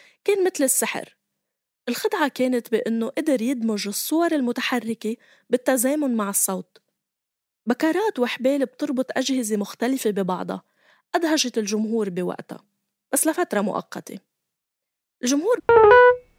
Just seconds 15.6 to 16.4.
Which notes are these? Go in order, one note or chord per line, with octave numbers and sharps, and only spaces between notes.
A#4
A4
G#4
B4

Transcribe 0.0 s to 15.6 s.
كان مثل السحر. الخدعة كانت بأنه قدر يدمج الصور المتحركة بالتزامن مع الصوت. بكرات وحبال بتربط أجهزة مختلفة ببعضها أدهشت الجمهور بوقتها بس لفترة مؤقتة. الجمهور